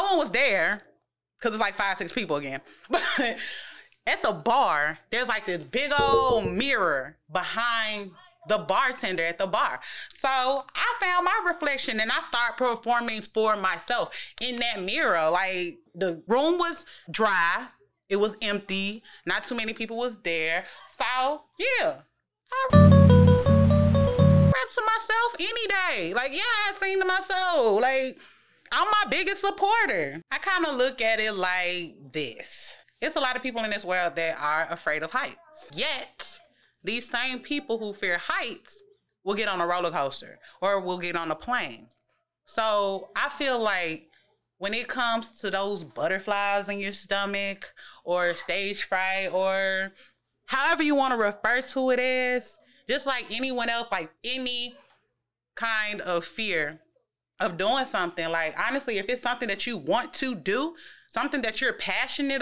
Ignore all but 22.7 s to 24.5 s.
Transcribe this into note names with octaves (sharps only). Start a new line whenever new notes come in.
F#2 D3 F#3 A3 D5
C#5
B4
B4
F#2 D3 F#3 A3 C#5
D5
C#5
B4
F#2 D3 F#3 A3 C#5